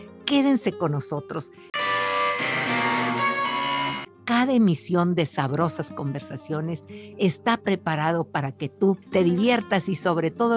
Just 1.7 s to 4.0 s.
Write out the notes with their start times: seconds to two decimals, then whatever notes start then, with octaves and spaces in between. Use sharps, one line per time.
1.75 B4 D5
2.40 C3 D#3
2.67 B2 A#3
3.19 C#5
3.46 C#2 B5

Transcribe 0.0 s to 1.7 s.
Quédense con nosotros.